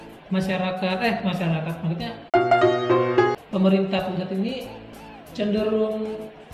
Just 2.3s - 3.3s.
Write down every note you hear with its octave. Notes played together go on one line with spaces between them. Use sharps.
B2 F5
F5
B2 D#5
B2 C5
B2 G#4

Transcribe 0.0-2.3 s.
masyarakat eh masyarakat maksudnya